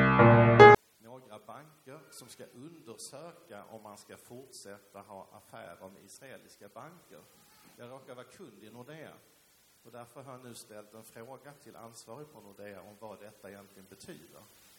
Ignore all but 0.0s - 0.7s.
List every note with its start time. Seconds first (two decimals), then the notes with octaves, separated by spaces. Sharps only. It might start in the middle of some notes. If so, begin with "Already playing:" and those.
Already playing: C2
0.19 A#2
0.60 G#4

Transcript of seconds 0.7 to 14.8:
några banker som ska undersöka om man ska fortsätta ha affärer med israeliska banker. Jag råkar vara kund i Nordea och därför har jag nu ställt en fråga till ansvarig på Nordea om vad detta egentligen betyder.